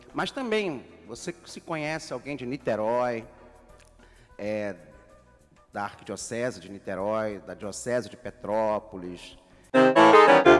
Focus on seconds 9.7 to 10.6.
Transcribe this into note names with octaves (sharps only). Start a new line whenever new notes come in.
C3 D#3 C4
A2 E3 A3 A#3 E4 C#5
G#3 D#4 A4
D#3 E3 G3 B3 C#4
D2 C3 F4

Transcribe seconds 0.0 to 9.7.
mas também você se conhece alguém de Niterói, é, da Arquidiocese de Niterói, da Diocese de Petrópolis,